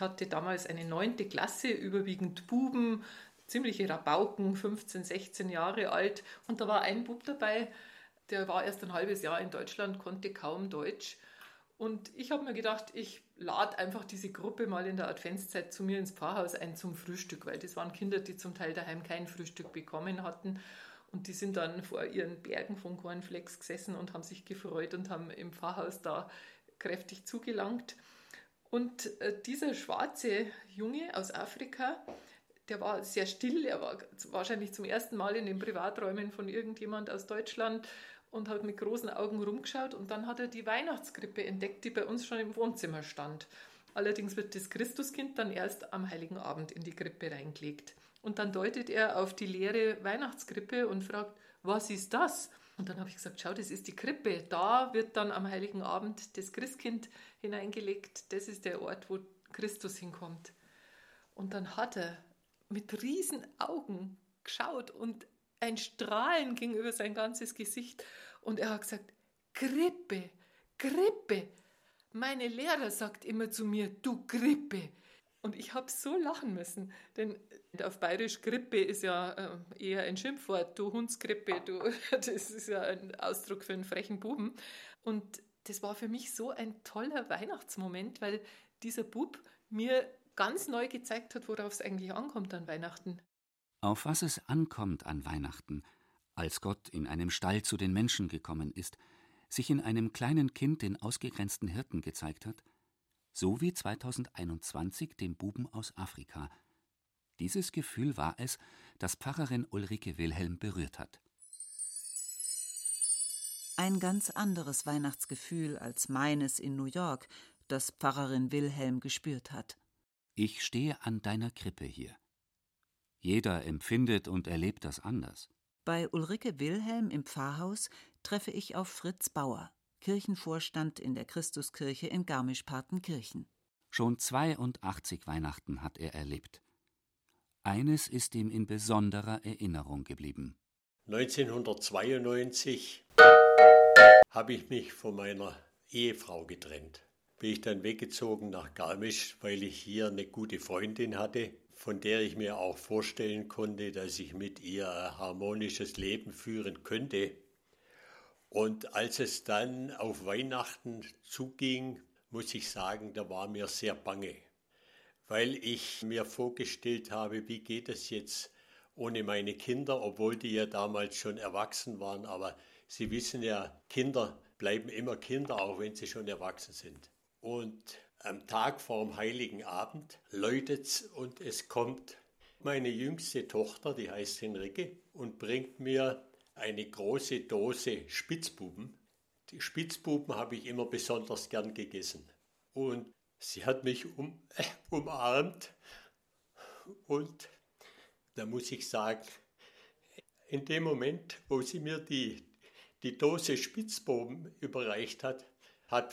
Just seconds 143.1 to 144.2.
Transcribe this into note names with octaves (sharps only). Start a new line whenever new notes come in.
A#4 D#5 F#5 D#6 F#6
A#4 D#5 F#5
C5 D#5 F#5 F6 A6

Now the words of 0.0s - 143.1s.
hatte damals eine neunte Klasse, überwiegend Buben, ziemliche Rabauken, 15, 16 Jahre alt. Und da war ein Bub dabei, der war erst ein halbes Jahr in Deutschland, konnte kaum Deutsch. Und ich habe mir gedacht, ich lade einfach diese Gruppe mal in der Adventszeit zu mir ins Pfarrhaus ein zum Frühstück, weil das waren Kinder, die zum Teil daheim kein Frühstück bekommen hatten. Und die sind dann vor ihren Bergen von Cornflakes gesessen und haben sich gefreut und haben im Pfarrhaus da kräftig zugelangt. Und äh, dieser schwarze Junge aus Afrika, der war sehr still, er war wahrscheinlich zum ersten Mal in den Privaträumen von irgendjemand aus Deutschland und hat mit großen Augen rumgeschaut und dann hat er die Weihnachtskrippe entdeckt, die bei uns schon im Wohnzimmer stand. Allerdings wird das Christuskind dann erst am Heiligen Abend in die Krippe reingelegt. Und dann deutet er auf die leere Weihnachtskrippe und fragt, was ist das? Und dann habe ich gesagt, schau, das ist die Krippe. Da wird dann am Heiligen Abend das Christkind hineingelegt. Das ist der Ort, wo Christus hinkommt. Und dann hat er mit riesen Augen geschaut und ein Strahlen ging über sein ganzes Gesicht. Und er hat gesagt, Krippe, Krippe. Meine Lehrer sagt immer zu mir, du Grippe. Und ich habe so lachen müssen, denn auf Bayerisch Grippe ist ja äh, eher ein Schimpfwort. Du Hundskrippe, du, das ist ja ein Ausdruck für einen frechen Buben. Und das war für mich so ein toller Weihnachtsmoment, weil dieser Bub mir ganz neu gezeigt hat, worauf es eigentlich ankommt an Weihnachten. Auf was es ankommt an Weihnachten, als Gott in einem Stall zu den Menschen gekommen ist, sich in einem kleinen Kind den ausgegrenzten Hirten gezeigt hat, so wie 2021 dem Buben aus Afrika. Dieses Gefühl war es, das Pfarrerin Ulrike Wilhelm berührt hat. Ein ganz anderes Weihnachtsgefühl als meines in New York, das Pfarrerin Wilhelm gespürt hat. Ich stehe an deiner Krippe hier. Jeder empfindet und erlebt das anders. Bei Ulrike Wilhelm im Pfarrhaus treffe ich auf Fritz Bauer, Kirchenvorstand in der Christuskirche in Garmisch-Partenkirchen. Schon 82 Weihnachten hat er erlebt. Eines ist ihm in besonderer Erinnerung geblieben. 1992